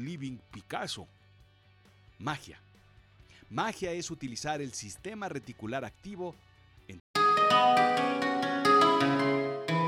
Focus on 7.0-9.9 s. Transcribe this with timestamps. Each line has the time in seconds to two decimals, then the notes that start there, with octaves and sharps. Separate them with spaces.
7.15 G#4
7.37 D#5
7.50 B3
7.77 G4
7.97 C#4
8.22 F#4
8.42 C#4
8.65 G#4
8.81 E4
9.00 C#3
9.19 C6
9.68 E3